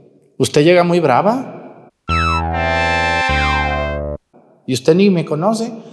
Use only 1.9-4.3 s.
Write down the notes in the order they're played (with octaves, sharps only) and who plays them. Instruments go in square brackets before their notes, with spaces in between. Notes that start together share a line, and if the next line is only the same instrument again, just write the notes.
[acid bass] E2 [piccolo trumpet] E6
[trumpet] C4 [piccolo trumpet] A5
[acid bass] D2 [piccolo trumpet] C5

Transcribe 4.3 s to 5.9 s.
y usted ni me conoce.